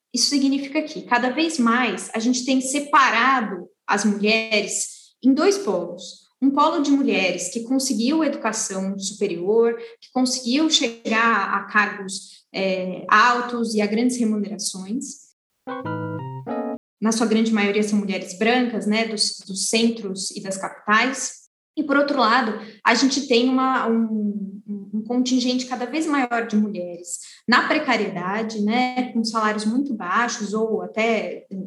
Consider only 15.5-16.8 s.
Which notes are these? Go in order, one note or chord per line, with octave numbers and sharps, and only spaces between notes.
C4 B4 C5 C#6
A2 E3 D#4 B4 B5 F6
C3 A#5
A#3 B3 C#4 A4 D#5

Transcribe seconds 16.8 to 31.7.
na sua grande maioria são mulheres brancas, né, dos, dos centros e das capitais. E, por outro lado, a gente tem uma, um, um, contingente cada vez maior de mulheres na precariedade, né, com salários muito baixos ou até